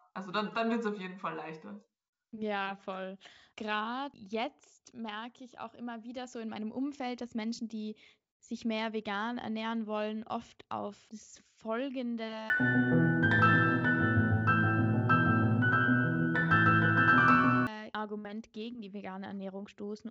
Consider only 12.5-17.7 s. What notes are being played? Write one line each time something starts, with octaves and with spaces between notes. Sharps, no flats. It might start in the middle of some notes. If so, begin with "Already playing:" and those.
Already playing: F#6 A6
B2
B2
E3
E3
A2 G6
A6
E3 E6 G6
B2
B2
E3 F#6 A6
A2
A2
A2
E3 E6 G6
A2
B2
B2
E3 E6 G6
A2
B2
B2 F#6
B2 E6 G6
B2
E3
E3
E3 F#6 A6
A2 E6 G6
E3 E6 G6
E3 F#6 A6
B2 E6 G6
E6 G6
B2
D6 F#6
B2 C#6 E6
B2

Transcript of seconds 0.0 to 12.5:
Also dann, dann wird es auf jeden Fall leichter. Ja, voll. Gerade jetzt merke ich auch immer wieder so in meinem Umfeld, dass Menschen, die sich mehr vegan ernähren wollen, oft auf das folgende